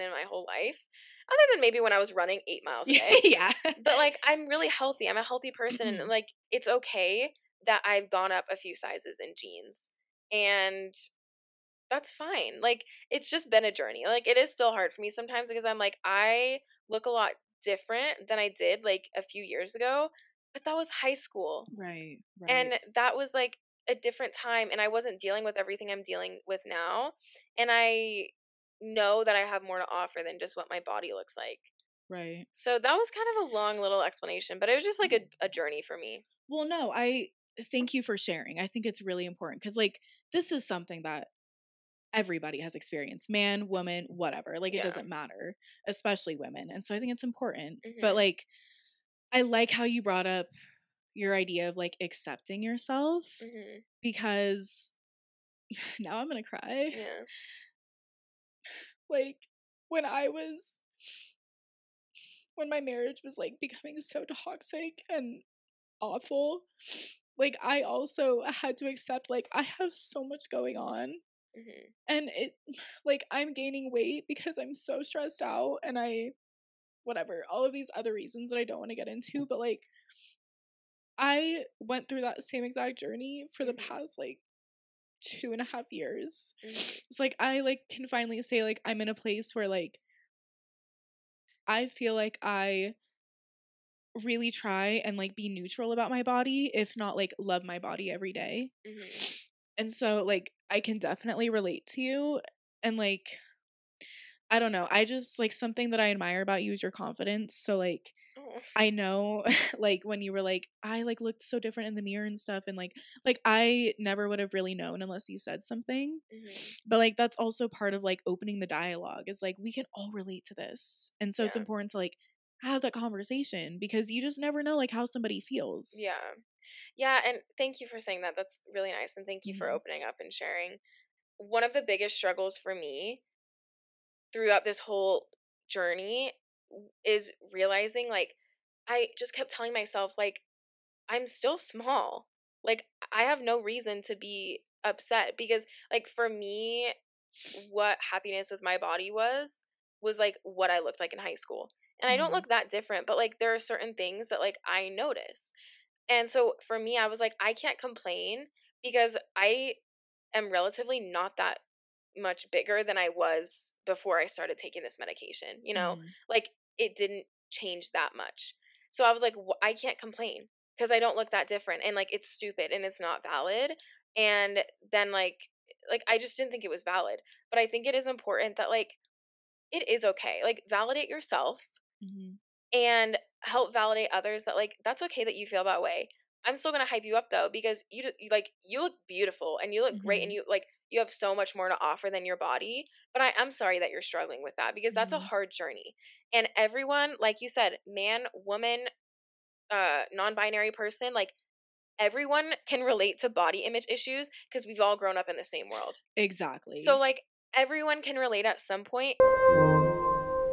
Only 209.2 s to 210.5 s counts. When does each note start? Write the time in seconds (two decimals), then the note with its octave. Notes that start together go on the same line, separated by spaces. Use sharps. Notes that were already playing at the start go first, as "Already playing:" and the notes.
Already playing: C5
209.48 F2 D#3